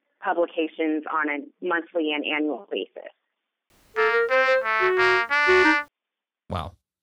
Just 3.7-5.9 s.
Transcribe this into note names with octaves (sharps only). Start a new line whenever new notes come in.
A#3 A4
A#4
C4 C5
C5
A3
F#4
A#3
D4
F#4
D#4